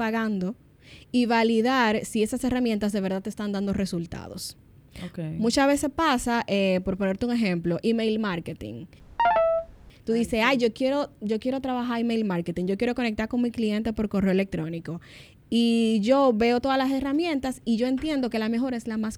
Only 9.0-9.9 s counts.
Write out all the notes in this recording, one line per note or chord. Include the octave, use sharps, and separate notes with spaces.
A#5
F5
A5
E5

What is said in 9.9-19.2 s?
Tú dices, ay, yo quiero, yo quiero trabajar email marketing, yo quiero conectar con mi cliente por correo electrónico. Y yo veo todas las herramientas y yo entiendo que la mejor es la más